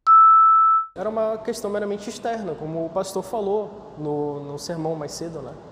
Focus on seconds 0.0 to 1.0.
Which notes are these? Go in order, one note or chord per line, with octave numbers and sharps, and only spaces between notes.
E6